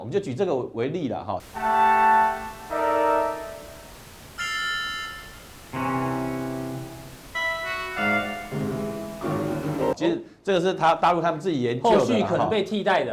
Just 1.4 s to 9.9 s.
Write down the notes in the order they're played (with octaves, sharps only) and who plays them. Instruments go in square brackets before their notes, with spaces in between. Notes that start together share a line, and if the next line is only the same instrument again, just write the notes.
[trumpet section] A3 G4 F#5 A5
D#4 A4 A#4 D5 E5
[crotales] E6 F6 A6 C7 F7 G7
[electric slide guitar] C3 E3 C#4
[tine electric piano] E5 [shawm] B5
[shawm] F#4
[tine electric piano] G#2 D5 F#5 [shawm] F5
[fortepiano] G#2 C3
E3 G#3
G#1 D#3 F#3 F4 C#6 D6
D#2
G2 D#3
C4 G4 A4 A#4 C5 A#5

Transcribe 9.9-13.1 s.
其实这个是他大陆他们自己研究的，后续可能被替代的。